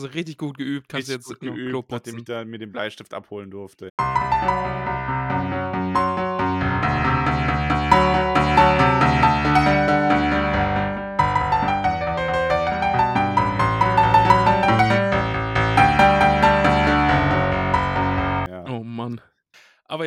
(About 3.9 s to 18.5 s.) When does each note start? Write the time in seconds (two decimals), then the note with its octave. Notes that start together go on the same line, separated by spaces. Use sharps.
3.99 C2 C6
4.16 B5
4.21 C2
4.32 A5
4.42 F#3
4.48 B5
4.65 C2
4.86 C2
5.08 C3
5.30 F#2
5.52 F#3
5.73 F#2
5.95 F#3 C6
6.17 F#3
6.39 F#2
6.61 E1
6.83 D2
7.04 C3
7.26 D2
7.48 D2
7.70 D2
7.91 F#3 B5
8.14 F#3
8.35 D2
8.57 F#3 A5
8.79 C3
9.01 D2
9.22 D2 A5
9.45 D3
9.55 F#5
9.66 G3
9.88 D3
10.10 D2
10.32 G3
10.54 G1
10.76 G3
10.97 G3
11.19 G1 B5
11.35 B5
11.41 G1
11.52 A5
11.62 G2
11.68 G5
11.84 E2 F#5
12.01 D5
12.07 E2
12.17 C5
12.28 E2
12.34 C5
12.50 E2 D5
12.67 G3 F#5
12.82 G5
12.94 B2
12.99 A5
13.15 G2 G5
13.37 A1 B5
13.59 A1 C6
13.81 F#3 B5
13.97 A5
14.03 A1
14.14 A5
14.25 F#3
14.30 B5
14.46 G3 A5
14.63 G5
14.68 A2
14.79 F#5
14.90 G3
15.12 A1
15.34 A1
15.55 A1
15.77 D2 G5
15.99 G3 G5
16.21 D2 G5
16.43 G3 A5
16.64 D2
16.87 D3
17.09 F#1
17.31 F#3
17.52 F#1
17.74 F#1 B5
17.96 F#2
18.18 F#1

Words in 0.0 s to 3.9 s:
du richtig gut geübt, kannst richtig jetzt geübt, nachdem ich da mir den Bleistift abholen durfte,